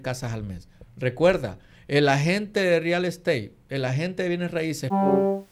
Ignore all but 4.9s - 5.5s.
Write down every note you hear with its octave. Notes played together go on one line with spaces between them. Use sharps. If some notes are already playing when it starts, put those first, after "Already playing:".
Already playing: G3
F#2 C#3 F#3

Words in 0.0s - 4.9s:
casas al mes. Recuerda, el agente de real estate, el agente de bienes raíces